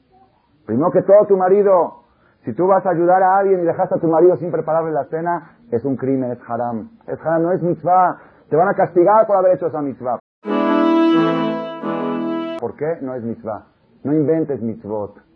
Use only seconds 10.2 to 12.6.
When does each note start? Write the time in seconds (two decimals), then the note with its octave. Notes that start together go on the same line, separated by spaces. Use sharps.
10.47 G#3 B3 D4 E4
11.14 E3 A3 C4
11.80 E3 G#3 B3 D4 E4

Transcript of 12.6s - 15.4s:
¿Por qué? No es mitzvah. No inventes mitzvot.